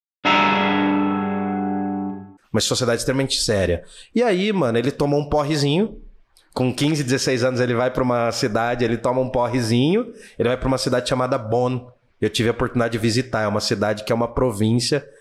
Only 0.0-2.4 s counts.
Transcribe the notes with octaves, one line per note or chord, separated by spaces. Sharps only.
G2 D4 F#4 G#4 E5 A#5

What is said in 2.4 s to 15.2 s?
uma sociedade extremamente séria. E aí, mano, ele tomou um porrezinho, com 15, 16 anos ele vai pra uma cidade, ele toma um porrezinho, ele vai pra uma cidade chamada Bonn. Eu tive a oportunidade de visitar, é uma cidade que é uma província